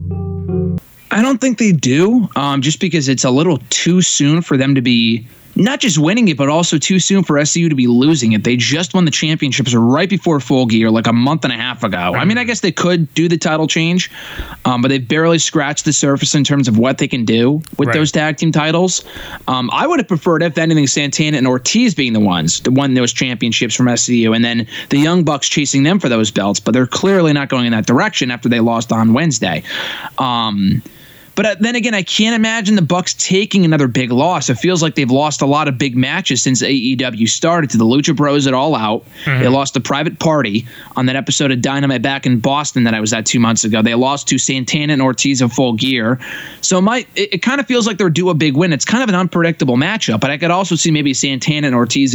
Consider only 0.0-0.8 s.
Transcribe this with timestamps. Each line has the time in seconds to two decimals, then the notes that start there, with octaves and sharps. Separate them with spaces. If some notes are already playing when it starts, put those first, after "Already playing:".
Already playing: F#2 D3 F3
0.11 G4
0.48 F#2 D3 F3 F#4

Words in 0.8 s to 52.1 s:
I don't think they do, um, just because it's a little too soon for them to be not just winning it, but also too soon for SCU to be losing it. They just won the championships right before Full Gear, like a month and a half ago. I mean, I guess they could do the title change, um, but they've barely scratched the surface in terms of what they can do with Right. those tag team titles. Um, I would have preferred, if anything, Santana and Ortiz being the ones to win those championships from SCU, and then the Young Bucks chasing them for those belts. But they're clearly not going in that direction after they lost on Wednesday. Um, But uh, then again, I can't imagine the Bucks taking another big loss. It feels like they've lost a lot of big matches since AEW started to the Lucha Bros at All Out. They lost the Private Party on that episode of Dynamite back in Boston that I was at two months ago. They lost to Santana and Ortiz of Full Gear. So my it, it kind of feels like they're due a big win. It's kind of an unpredictable matchup, but I could also see maybe Santana and Ortiz